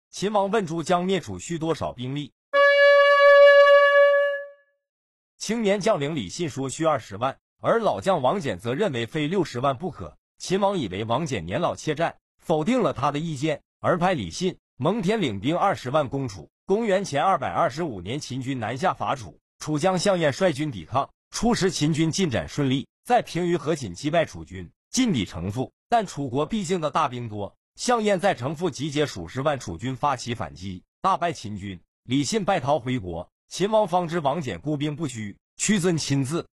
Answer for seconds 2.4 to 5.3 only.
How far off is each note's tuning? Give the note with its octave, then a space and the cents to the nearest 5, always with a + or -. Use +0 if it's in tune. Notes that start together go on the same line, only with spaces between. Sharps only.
C#5 +45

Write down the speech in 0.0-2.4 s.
秦王问诸将灭楚需多少兵力？